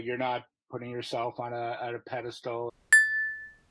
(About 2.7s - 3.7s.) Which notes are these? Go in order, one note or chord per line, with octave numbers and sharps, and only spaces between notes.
A6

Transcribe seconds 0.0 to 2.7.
you're not putting yourself on a at a pedestal